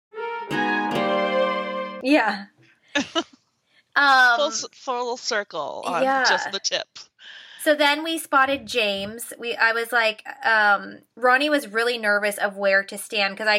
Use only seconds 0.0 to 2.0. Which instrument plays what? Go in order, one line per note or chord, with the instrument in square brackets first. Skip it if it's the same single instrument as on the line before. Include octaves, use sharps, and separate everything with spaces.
[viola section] A4 A#4
[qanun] G#3 D#4 F#4 [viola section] B3 G#5 A#5
[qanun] G3 A#3 [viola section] C5 D5 C6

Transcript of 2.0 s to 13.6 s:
Yeah. um, full, full circle on yeah. just the tip. So then we spotted James. We I was like, um, Ronnie was really nervous of where to stand because I